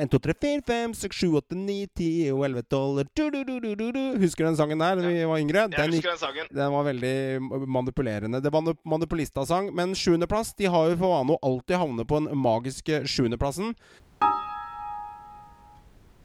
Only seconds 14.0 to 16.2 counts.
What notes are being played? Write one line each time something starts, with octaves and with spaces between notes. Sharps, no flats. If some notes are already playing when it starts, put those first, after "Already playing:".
G#5 A#5 D#6 E6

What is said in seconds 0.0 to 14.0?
1, 2, 3, 4, 5, 6, 7, 8, 9, 10 og 11, 12 Husker du den sangen der da vi var yngre? Den, jeg husker den sangen. Den var veldig manipulerende. Det var manipulista-sang. Men sjuendeplass, de har jo for vane å alltid havne på en magiske sjuendeplassen.